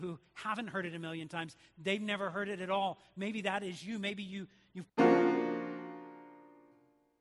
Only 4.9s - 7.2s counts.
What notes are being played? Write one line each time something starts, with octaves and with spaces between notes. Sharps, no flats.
C#3 F3 A#3 D4 F4 F#4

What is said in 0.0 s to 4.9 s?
who haven't heard it a million times. They've never heard it at all. Maybe that is you. Maybe you, you've